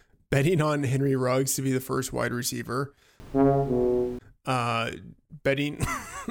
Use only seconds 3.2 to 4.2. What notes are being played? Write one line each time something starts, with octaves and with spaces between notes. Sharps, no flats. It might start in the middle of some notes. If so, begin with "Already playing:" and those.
C#3
B2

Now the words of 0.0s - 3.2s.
betting on Henry Ruggs to be the first wide receiver.